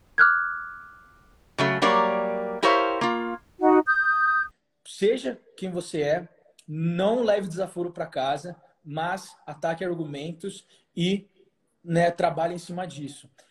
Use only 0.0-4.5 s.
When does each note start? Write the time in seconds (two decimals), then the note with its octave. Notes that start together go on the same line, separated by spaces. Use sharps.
0.18 D6 F6 F#6 G#6
1.58 C#3 F#3 A3
1.82 F#3 G3 A#3 A#4 C#5 D5
2.63 E4 G4 A#4 C5 C#5 F5
3.01 A#3 F4
3.59 D#4 F#4
3.86 D#6 G6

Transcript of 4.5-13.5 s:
seja quem você é, não leve desaforo para casa, mas ataque argumentos e né, trabalhe em cima disso.